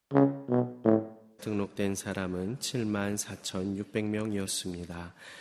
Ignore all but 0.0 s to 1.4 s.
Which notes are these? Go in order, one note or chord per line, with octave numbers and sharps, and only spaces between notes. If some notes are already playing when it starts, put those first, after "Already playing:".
C#3
B2
A2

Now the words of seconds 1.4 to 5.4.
등록된 사람은 7만 4,600명이었습니다.